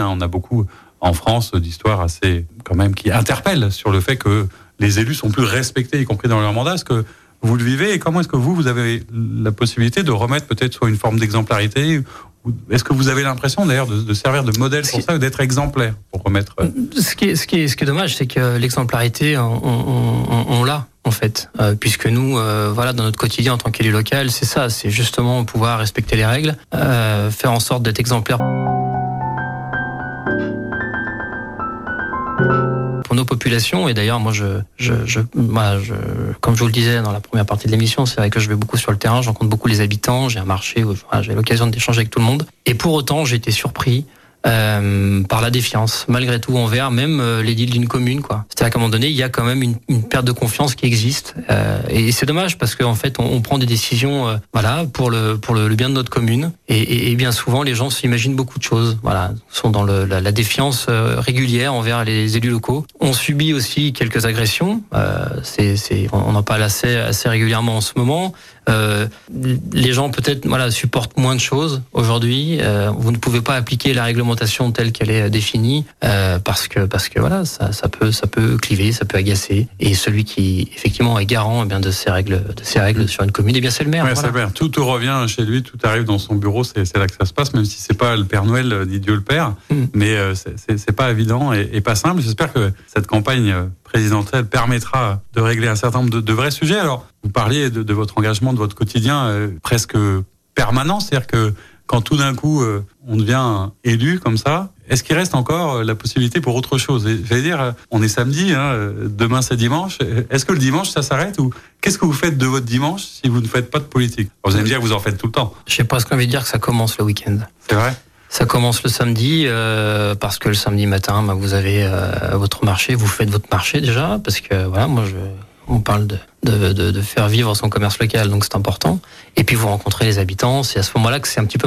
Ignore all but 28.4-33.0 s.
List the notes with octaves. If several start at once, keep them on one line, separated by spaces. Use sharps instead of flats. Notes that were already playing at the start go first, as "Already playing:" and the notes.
Already playing: C3 G3 C4 F#5
F#5
F#5
A5
G6
G6
F#6
A2 F#3 B3 D4 G6
G6
A6
G6
A6
G6
G6
E6
F#6
G6
C6
E6
C3 F#3 A3 C4 F#6
E6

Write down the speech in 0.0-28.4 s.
Hein. On a beaucoup en France d'histoires assez quand même qui interpellent sur le fait que les élus sont plus respectés, y compris dans leur mandat. Est-ce que vous le vivez et comment est-ce que vous, vous avez la possibilité de remettre peut-être soit une forme d'exemplarité est-ce que vous avez l'impression d'ailleurs de, de, servir de modèle pour ça ou d'être exemplaire pour remettre euh, Ce qui est, ce qui est, ce qui est dommage, c'est que l'exemplarité, on, on, on l'a en fait, euh, puisque nous, euh, voilà, dans notre quotidien en tant qu'élu local, c'est ça, c'est justement pouvoir respecter les règles, euh, faire en sorte d'être exemplaire